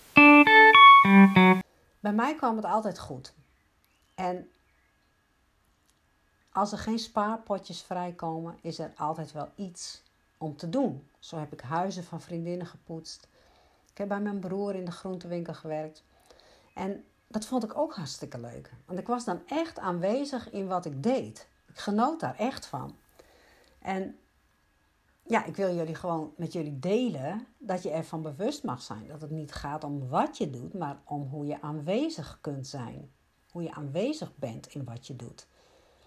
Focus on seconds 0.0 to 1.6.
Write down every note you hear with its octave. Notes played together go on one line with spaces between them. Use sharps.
D4
A4
C#6
G3
F#3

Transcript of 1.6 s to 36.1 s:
bij mij kwam het altijd goed. En als er geen spaarpotjes vrijkomen, is er altijd wel iets om te doen. Zo heb ik huizen van vriendinnen gepoetst. Ik heb bij mijn broer in de groentewinkel gewerkt. En dat vond ik ook hartstikke leuk. Want ik was dan echt aanwezig in wat ik deed. Ik genoot daar echt van. En ja, ik wil jullie gewoon met jullie delen dat je ervan bewust mag zijn. Dat het niet gaat om wat je doet, maar om hoe je aanwezig kunt zijn. Hoe je aanwezig bent in wat je doet.